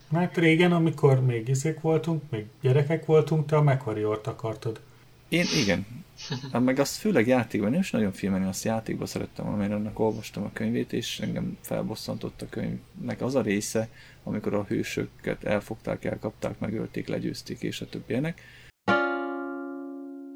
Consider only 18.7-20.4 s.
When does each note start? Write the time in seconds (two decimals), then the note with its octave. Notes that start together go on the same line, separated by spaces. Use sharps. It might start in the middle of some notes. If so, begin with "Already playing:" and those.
18.88 C#4 F4 D5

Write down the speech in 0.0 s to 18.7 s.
Mert régen, amikor még izék voltunk, még gyerekek voltunk, te a McWarrior-t akartad. Én igen. Hát meg azt főleg játékban, nem is nagyon filmelni, azt játékban szerettem, amelyre annak olvastam a könyvét, és engem felbosszantott a könyvnek az a része, amikor a hősöket elfogták, elkapták, megölték, legyőzték, és a többienek.